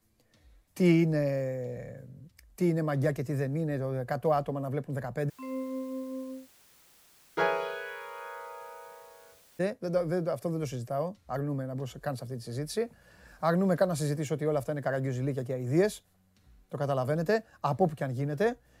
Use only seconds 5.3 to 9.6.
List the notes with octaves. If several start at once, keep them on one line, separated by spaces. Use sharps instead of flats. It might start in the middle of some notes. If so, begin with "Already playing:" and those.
C4 C5
G#4 A#4 B4 C#5 E5 G#5